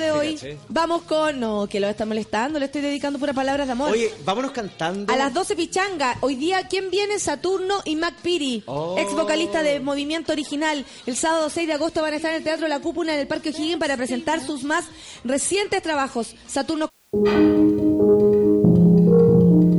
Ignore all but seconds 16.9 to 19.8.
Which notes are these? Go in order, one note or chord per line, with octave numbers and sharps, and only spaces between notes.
G#3
D#4
D#4
D#4
G#3
G#3
D#4
F3
G#3
A#4
F3
D#4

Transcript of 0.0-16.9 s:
de hoy. caché. Vamos con... No, que lo está molestando, le estoy dedicando puras palabras de amor. Oye, vámonos cantando. A las 12 pichanga. Hoy día, ¿quién viene? Saturno y Mac Piri, Oh. ex vocalista de Movimiento Original. El sábado 6 de agosto van a estar en el Teatro La Cúpula en el Parque O'Higgins para presentar sus más recientes trabajos. Saturno